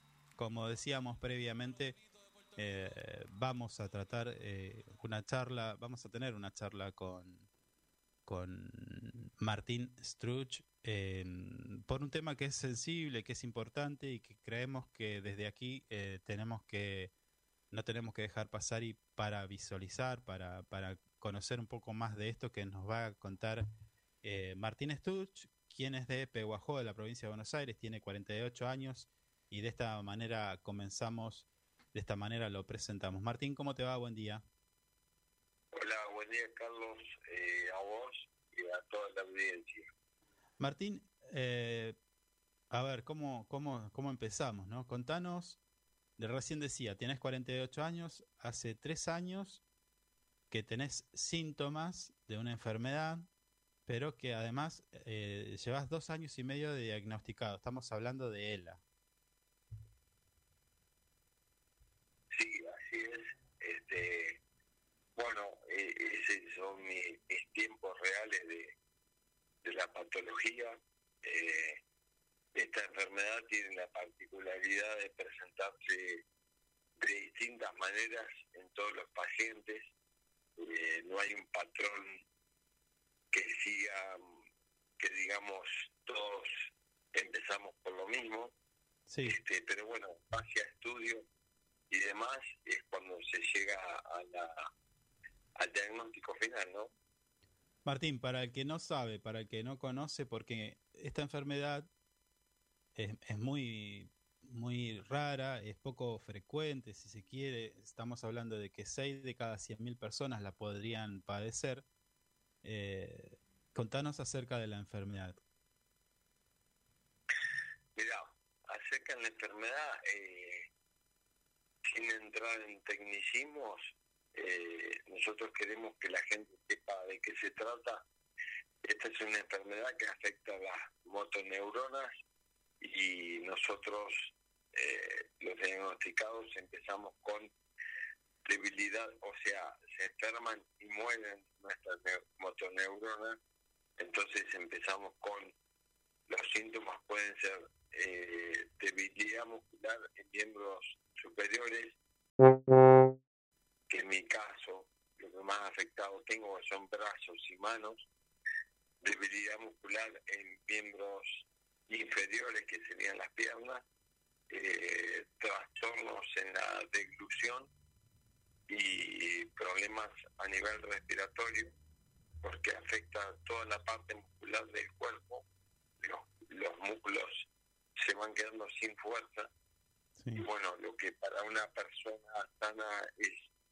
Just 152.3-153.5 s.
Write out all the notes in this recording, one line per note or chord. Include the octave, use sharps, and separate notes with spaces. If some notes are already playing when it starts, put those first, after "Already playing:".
C3
C3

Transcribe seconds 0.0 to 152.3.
Como decíamos previamente, eh, vamos a tratar eh, una charla, vamos a tener una charla con, con Martín Struch por un tema que es sensible, que es importante y que creemos que desde aquí eh, tenemos que no tenemos que dejar pasar y para visualizar, para, para conocer un poco más de esto que nos va a contar eh, Martín Stuch, quien es de Peguajó, de la provincia de Buenos Aires, tiene 48 años y de esta manera comenzamos, de esta manera lo presentamos. Martín, ¿cómo te va? Buen día. Hola, buen día Carlos, eh, a vos y a toda la audiencia. Martín, eh, a ver, ¿cómo, cómo, ¿cómo empezamos? ¿no? Contanos, de recién decía, tenés 48 años, hace tres años que tenés síntomas de una enfermedad, pero que además eh, llevas dos años y medio de diagnosticado. Estamos hablando de ELA. Sí, así es. Este, bueno, eh, esos son mi- mis tiempos reales de, de la patología. Eh, esta enfermedad tiene la particularidad de presentarse de distintas maneras en todos los pacientes. Eh, no hay un patrón que siga, que digamos, todos empezamos por lo mismo. Sí, Este, pero bueno, hacia estudio y demás es cuando se llega a la, al diagnóstico final, ¿no? Martín, para el que no sabe, para el que no conoce, porque esta enfermedad es, es muy, muy rara, es poco frecuente, si se quiere. Estamos hablando de que 6 de cada 100.000 personas la podrían padecer. Eh, contanos acerca de la enfermedad. Mira, acerca de la enfermedad, eh, sin entrar en tecnicismos, eh, nosotros queremos que la gente sepa de qué se trata. Esta es una enfermedad que afecta a las motoneuronas y nosotros, eh, los diagnosticados, empezamos con debilidad, o sea, se enferman y mueren nuestras neu- motoneuronas. Entonces empezamos con los síntomas pueden ser eh, debilidad muscular en miembros superiores,